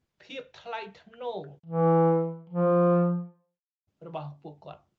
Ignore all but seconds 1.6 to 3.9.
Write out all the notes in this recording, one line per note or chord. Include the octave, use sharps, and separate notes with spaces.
E3
F3